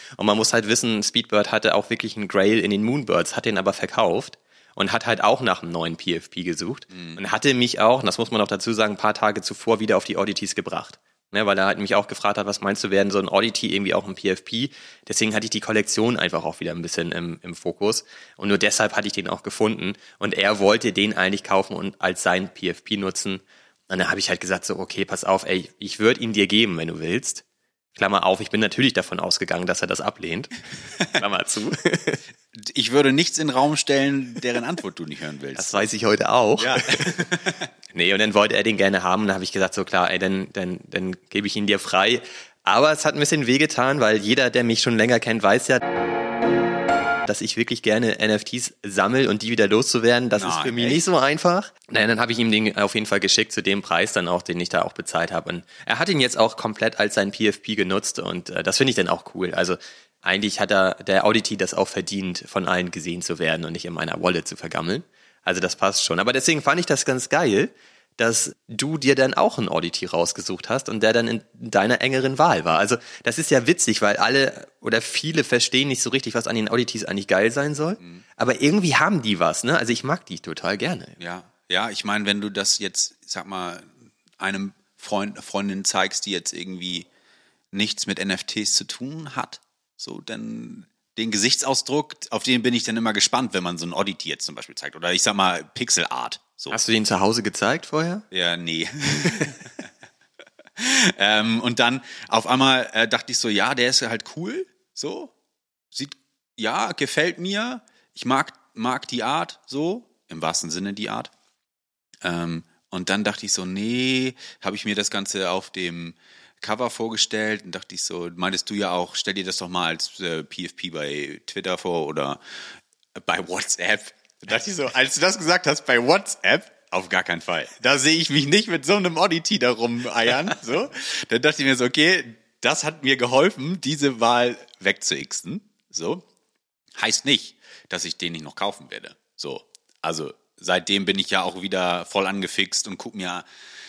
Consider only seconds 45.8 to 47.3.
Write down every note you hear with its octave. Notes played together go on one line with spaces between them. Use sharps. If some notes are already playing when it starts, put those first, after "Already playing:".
Already playing: D2 C#3 F3 A#3 F#5
D2
C#3 F3 A#3
D2 F5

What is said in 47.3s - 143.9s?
dass ich wirklich gerne NFTs sammel und die wieder loszuwerden, das Nein, ist für mich echt? nicht so einfach. Nein, dann habe ich ihm den auf jeden Fall geschickt zu dem Preis dann auch, den ich da auch bezahlt habe. Und er hat ihn jetzt auch komplett als sein PFP genutzt und äh, das finde ich dann auch cool. Also eigentlich hat er der Audity das auch verdient, von allen gesehen zu werden und nicht in meiner Wallet zu vergammeln. Also das passt schon. Aber deswegen fand ich das ganz geil, dass du dir dann auch einen Audity rausgesucht hast und der dann in deiner engeren Wahl war. Also das ist ja witzig, weil alle oder viele verstehen nicht so richtig, was an den Audities eigentlich geil sein soll. Mhm. Aber irgendwie haben die was, ne? Also ich mag die total gerne. Ja, ja, ich meine, wenn du das jetzt, sag mal, einem Freund, Freundin zeigst, die jetzt irgendwie nichts mit NFTs zu tun hat, so, dann den Gesichtsausdruck, auf den bin ich dann immer gespannt, wenn man so ein Oddity jetzt zum Beispiel zeigt. Oder ich sag mal Pixel Art. So. Hast du den zu Hause gezeigt vorher? Ja, nee. ähm, und dann auf einmal äh, dachte ich so, ja, der ist halt cool. So. Sieht, ja, gefällt mir. Ich mag, mag die Art so. Im wahrsten Sinne die Art. Ähm, und dann dachte ich so, nee, habe ich mir das Ganze auf dem Cover vorgestellt und dachte ich so, meintest du ja auch, stell dir das doch mal als äh, PFP bei Twitter vor oder bei WhatsApp. Da dachte ich so, als du das gesagt hast, bei WhatsApp, auf gar keinen Fall. Da sehe ich mich nicht mit so einem Oddity da rumeiern. So. Dann dachte ich mir so, okay, das hat mir geholfen, diese Wahl wegzuixen. So. Heißt nicht, dass ich den nicht noch kaufen werde. So. Also, seitdem bin ich ja auch wieder voll angefixt und guck mir